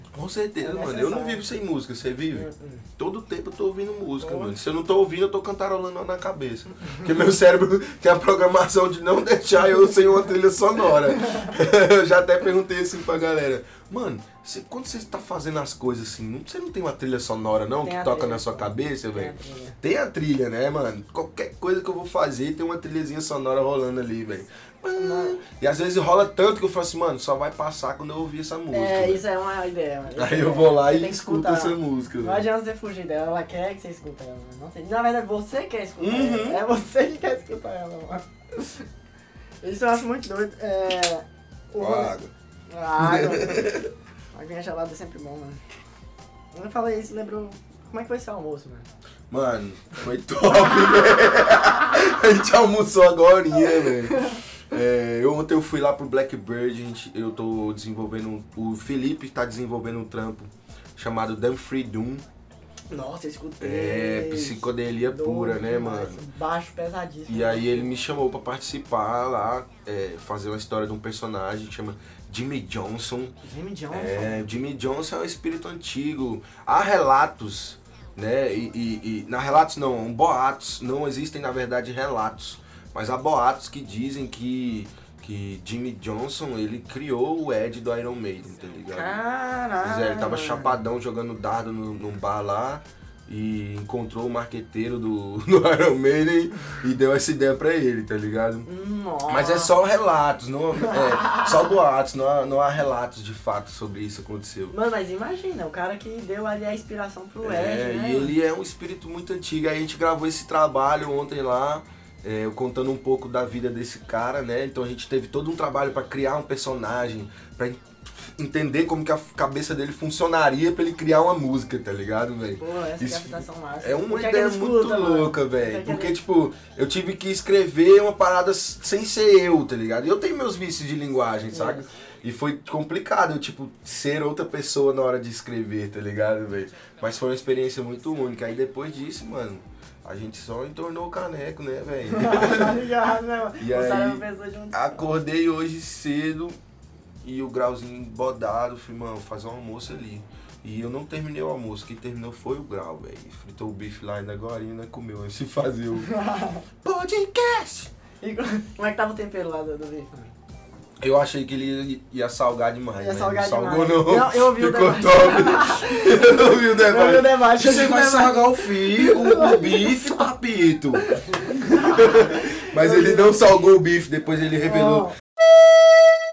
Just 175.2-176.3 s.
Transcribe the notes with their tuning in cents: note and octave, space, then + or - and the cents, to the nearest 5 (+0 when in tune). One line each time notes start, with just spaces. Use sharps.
E5 -15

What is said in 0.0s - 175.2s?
Com certeza, É mano. Eu não vivo sem música, você vive? Hum, hum. Todo tempo eu tô ouvindo música, mano. Se eu não tô ouvindo, eu tô cantarolando na cabeça. Porque meu cérebro tem a programação de não deixar eu sem uma trilha sonora. eu já até perguntei assim pra galera. Mano, você- quando você tá fazendo as coisas assim, você não tem uma trilha sonora não Tem que toca trilha. na sua cabeça, velho? Tem a trilha, né, mano? Qualquer coisa que eu vou fazer tem uma trilhazinha sonora rolando ali, velho. E às vezes rola tanto que eu falo assim, mano, só vai passar quando eu ouvir essa música. É, velho. isso é uma ideia, mano. Aí é- eu vou lá você e escuto essa música, Não velho. adianta você fugir dela, ela quer que você escuta ela. Não tem... Na verdade, você quer escutar Uhum. ela. É você que quer escutar ela, mano. Isso eu acho muito doido. É. O água. A água. Aguinha gelada é sempre bom, mano. Quando eu falei isso, lembrou. Como é que foi esse almoço, mano? Mano, foi top, velho. A gente almoçou agora, velho. É, eu, ontem eu fui lá pro Blackbird, a gente, eu tô desenvolvendo. O Felipe tá desenvolvendo um trampo chamado Damn Free Doom. Nossa, eu escutei. É, psicodelia Doido pura, né, mano? Baixo pesadíssimo. E aí ele me chamou pra participar lá, é, fazer uma história de um personagem que chama Jimmy Johnson. Jimmy Johnson. É, Jimmy Johnson é um espírito antigo. Há relatos, né? E, e, e- na relatos não, boatos. Não existem na verdade relatos, mas há boatos que dizem que que Jimmy Johnson ele criou o Ed do Iron Maiden, tá ligado? Caralho. É, ele tava chapadão jogando dardo no, num bar lá e encontrou o marqueteiro do, do Iron Maiden e deu essa ideia pra ele, tá ligado? Nossa. Mas é só relatos, não, é, só boatos, não há, não há relatos de fato sobre isso aconteceu. Mano, mas imagina, o cara que deu ali a inspiração pro Ed, É, né? e ele é um espírito muito antigo. Aí a gente gravou esse trabalho ontem lá, é, eu contando um pouco da vida desse cara, né? Então a gente teve todo um trabalho pra criar um personagem, pra en- entender como que a cabeça dele funcionaria pra ele criar uma música, tá ligado, velho? Pô, essa é Isso máxima. É uma O que que ideia ele muito escuta, mano? louca, velho. que Porque, tipo, eu tive que escrever uma parada sem ser eu, tá ligado? E eu tenho meus vícios de linguagem, saca? Isso. E foi complicado, eu, tipo, ser outra pessoa na hora de escrever, tá ligado, velho? Mas foi uma experiência muito única. Aí depois disso, mano, a gente só entornou o caneco, né, velho? tá ligado, né, mano? E aí. Acordei hoje cedo e o grauzinho bodado, falei, mano, fazer um almoço ali. E eu não terminei o almoço, quem terminou foi o grau, velho. Fritou o bife lá ainda agora e ainda comeu antes de fazer o podcast. E como é que tava o tempero lá do, do bife? Eu achei que ele ia, salgar demais, Ia né? salgar não salgou demais. não. Não, eu ouvi o Ficou debate. top. eu ouvi o Eu vi o debate, eu vi Você o vai debate. salgar o fio, o, o bife, papito. Mas ele não salgou o bife, depois ele revelou.